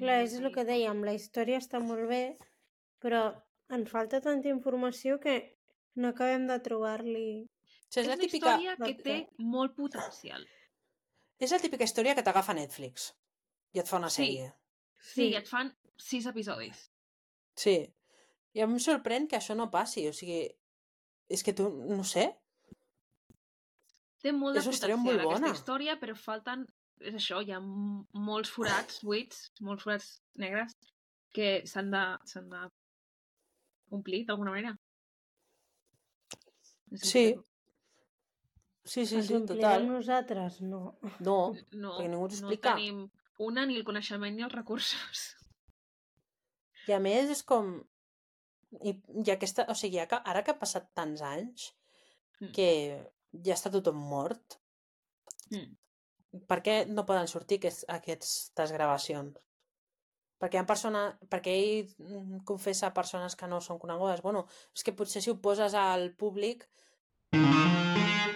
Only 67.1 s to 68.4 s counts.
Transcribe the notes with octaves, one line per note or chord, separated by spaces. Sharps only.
D#3
C#3
D#3
F3
G#3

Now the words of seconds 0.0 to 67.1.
Clar, és el que dèiem, la història està molt bé, però ens falta tanta informació que no acabem de trobar-li... O sigui, és, És la una típica, història que té molt potencial. és la típica història que t'agafa Netflix i et fa una Sí. sèrie. Sí, i et fan sis episodis. Sí. I em sorprèn que això no passi. O sigui, és que tu, no sé, Té molt de És potencial molt bona. aquesta història, però falten... És això, hi ha molts forats buits, molts forats negres, que s'han de, s'han de omplir d'alguna manera. No sé Sí. Sí, sí, Ens sí, total. nosaltres? No. No. No, perquè ningú no t'explica. tenim una, ni el coneixement ni els recursos. I a més és com... I, i aquesta, o sigui, ja que, ara que ha passat tants anys Mm. que ja està tothom mort, Mm. Per què no poden sortir aquests, aquestes gravacions? Perquè, hi ha persona, perquè ell mm, confessa a persones que no són conegudes. Bueno, és que potser si ho poses al públic